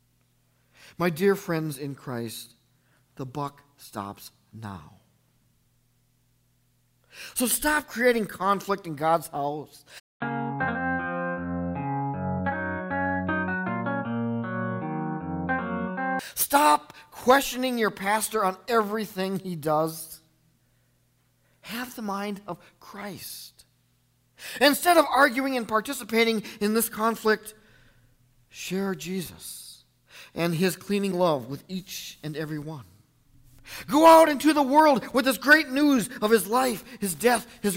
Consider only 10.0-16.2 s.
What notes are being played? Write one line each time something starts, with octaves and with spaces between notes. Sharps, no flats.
C#3 A#3
F2 C4
A#3
C4
F3
F2
C#3
F#2
C#4
F#3 D#4
F#2 C#4
F#3 D#4
F#4
A#2 F4
C#4
A#2 A#3
F#3
D#3
F2
C4
F#3 A#3
C4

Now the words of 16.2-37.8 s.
Stop questioning your pastor on everything he does. Have the mind of Christ. Instead of arguing and participating in this conflict, share Jesus and his cleaning love with each and every one. Go out into the world with this great news of his life, his death, his